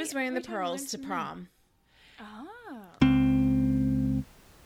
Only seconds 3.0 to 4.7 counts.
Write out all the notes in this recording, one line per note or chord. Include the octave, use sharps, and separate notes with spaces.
C#2 C4